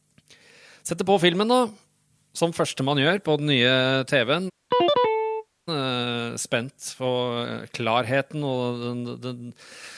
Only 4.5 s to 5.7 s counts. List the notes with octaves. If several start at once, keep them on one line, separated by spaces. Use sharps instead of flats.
B4
F4
D5
B4
A4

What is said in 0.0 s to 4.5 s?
Setter på filmen, da, som første man gjør på den nye TV-en.